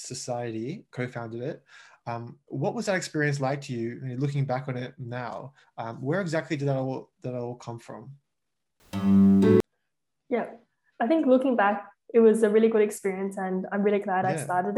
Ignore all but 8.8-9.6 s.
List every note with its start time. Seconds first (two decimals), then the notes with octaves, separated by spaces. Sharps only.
8.93 G2
9.42 A2 F#3 A3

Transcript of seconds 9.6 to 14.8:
Yeah. I think looking back it was a really good experience and I'm really glad yeah. I started